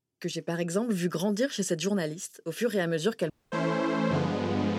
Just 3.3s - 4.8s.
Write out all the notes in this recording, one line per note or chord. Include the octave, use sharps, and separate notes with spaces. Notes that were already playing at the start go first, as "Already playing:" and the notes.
E3 A3 C#4 E4 C5
G2 D3 F3 G#3 B3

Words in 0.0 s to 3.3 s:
Que j'ai par exemple vu grandir chez cette journaliste au fur et à mesure qu'elle